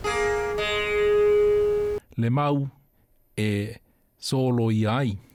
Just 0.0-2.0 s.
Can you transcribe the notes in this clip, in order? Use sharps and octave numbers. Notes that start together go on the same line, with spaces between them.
A#3 G#4
G#3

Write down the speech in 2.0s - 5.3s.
le mau e solo i ai